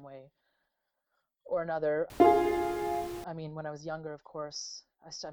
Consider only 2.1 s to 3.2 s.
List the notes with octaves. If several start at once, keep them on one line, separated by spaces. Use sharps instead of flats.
F4 G#4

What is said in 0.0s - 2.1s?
way or another.